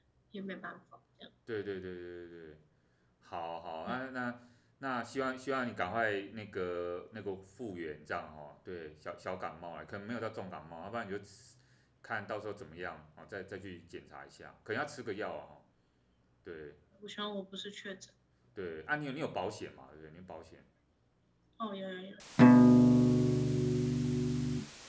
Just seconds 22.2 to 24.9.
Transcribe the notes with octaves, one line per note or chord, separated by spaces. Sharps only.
D2 B2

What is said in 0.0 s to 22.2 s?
也没办法这样。对对对对对对，好好，那那。那希望希望你赶快那个那个复原这样哦，对，小小感冒啊，可能没有到重感冒，要不然你就看到时候怎么样啊，再再去检查一下，可能要吃个药啊，对。我希望我不是确诊。对，啊，你有你有保险嘛？对不对？你有保险。哦，有有有。